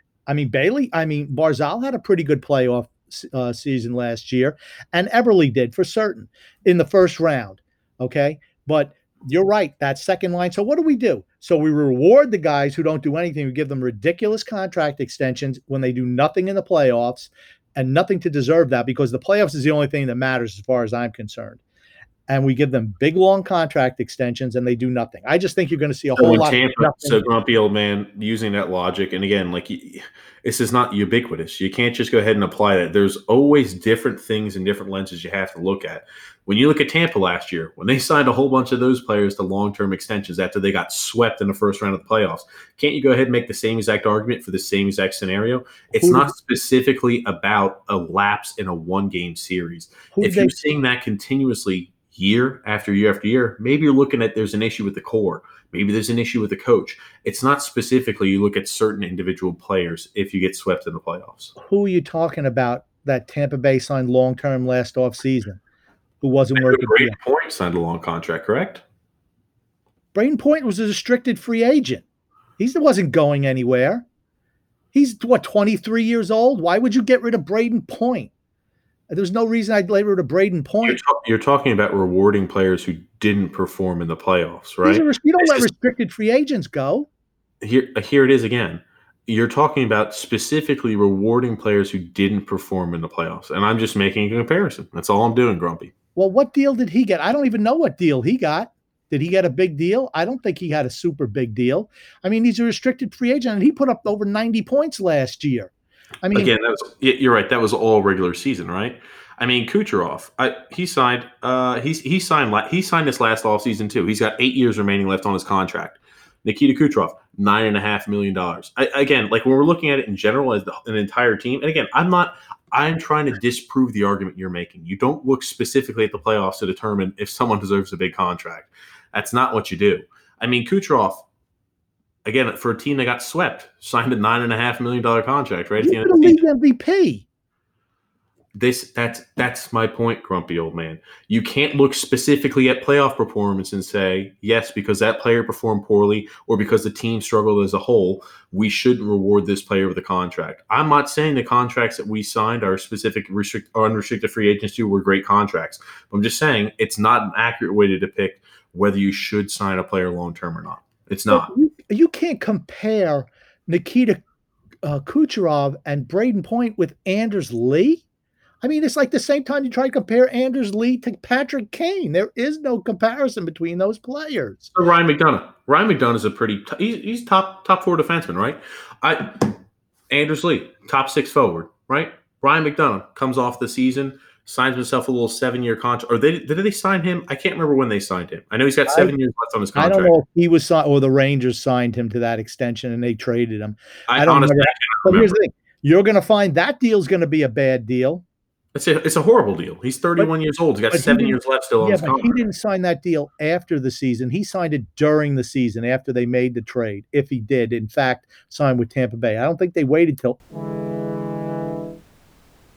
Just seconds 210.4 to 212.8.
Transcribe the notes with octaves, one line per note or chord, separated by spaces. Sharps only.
D3 E3 G#3